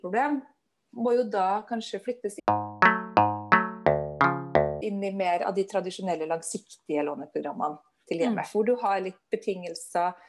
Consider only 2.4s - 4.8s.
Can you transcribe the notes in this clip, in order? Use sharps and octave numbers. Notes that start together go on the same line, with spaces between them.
G#2
F#3 A3
G#2
F#3 A3
D2
C#3 F3
D2